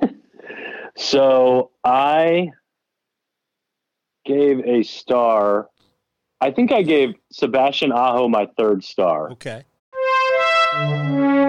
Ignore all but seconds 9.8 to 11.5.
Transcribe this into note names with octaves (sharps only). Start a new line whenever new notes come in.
C5
E5
D3
C#4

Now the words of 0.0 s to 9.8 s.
so I gave a star. I think I gave Sebastian Aho my third star Okay,